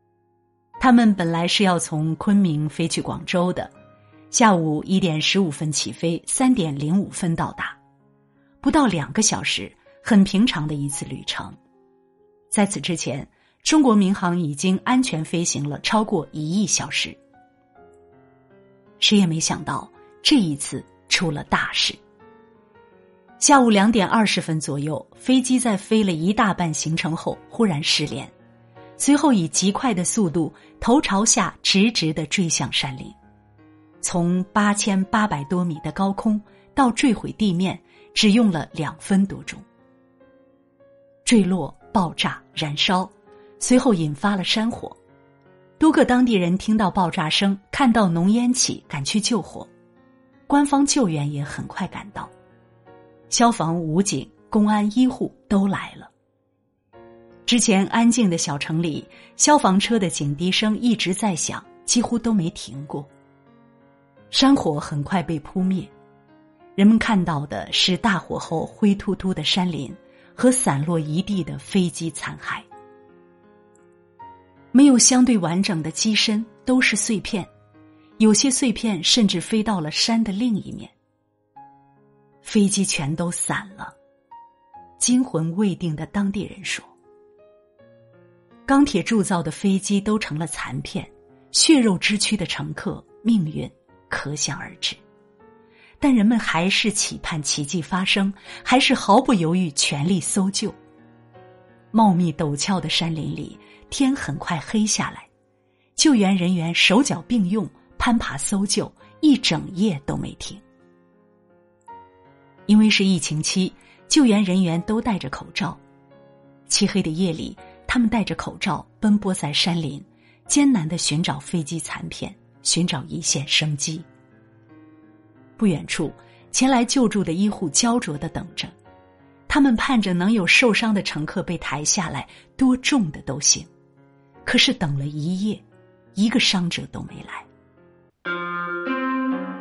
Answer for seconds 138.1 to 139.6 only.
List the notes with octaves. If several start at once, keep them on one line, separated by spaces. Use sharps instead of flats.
F3
C4
F#2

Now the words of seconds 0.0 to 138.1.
他们本来是要从昆明飞去广州的，下午一点十五分起飞，三点零五分到达，不到两个小时，很平常的一次旅程。在此之前，中国民航已经安全飞行了超过一亿小时。谁也没想到，这一次出了大事。下午两点二十分左右，飞机在飞了一大半行程后忽然失联，随后以极快的速度头朝下直直的坠向山林，从八千八百多米的高空到坠毁地面，只用了两分多钟。坠落、爆炸、燃烧，随后引发了山火，多个当地人听到爆炸声，看到浓烟起，赶去救火，官方救援也很快赶到。消防、武警、公安、医护都来了。之前安静的小城里，消防车的警笛声一直在响，几乎都没停过。山火很快被扑灭，人们看到的是大火后灰秃秃的山林和散落一地的飞机残骸，没有相对完整的机身，都是碎片，有些碎片甚至飞到了山的另一面。飞机全都散了，惊魂未定的当地人说：“钢铁铸造的飞机都成了残片，血肉之躯的乘客命运可想而知。但人们还是期盼奇迹发生，还是毫不犹豫全力搜救。茂密陡峭的山林里，天很快黑下来，救援人员手脚并用攀爬搜救，一整夜都没停。”因为是疫情期，救援人员都戴着口罩。漆黑的夜里，他们戴着口罩奔波在山林，艰难的寻找飞机残片，寻找一线生机。不远处，前来救助的医护焦灼的等着，他们盼着能有受伤的乘客被抬下来，多重的都行。可是等了一夜，一个伤者都没来。